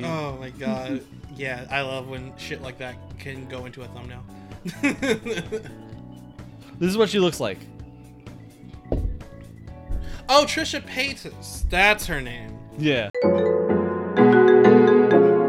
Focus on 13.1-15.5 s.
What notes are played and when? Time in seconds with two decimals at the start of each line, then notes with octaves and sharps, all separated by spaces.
13.15 B4
13.22 F#2 F3 G#3 C#5
13.38 A4
13.46 B4
13.69 F#2 F3 G#3
14.17 B2 G#3 B3 G#4
14.33 F#4
14.48 G#4
14.64 B2 G#3 B3 A4
14.87 G#4
15.10 F3 G#3 C#4 F4 G#4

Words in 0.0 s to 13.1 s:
oh my god. Yeah, I love when shit like that can go into a thumbnail. This is what she looks like. oh, Trisha Paytas. That's her name. Yeah.